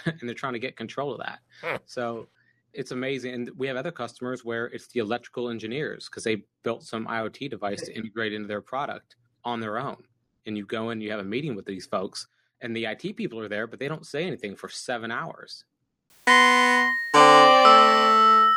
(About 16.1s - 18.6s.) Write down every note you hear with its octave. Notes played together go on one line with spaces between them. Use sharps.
B3 C6 A#6
D3 C4 D5
A3 E6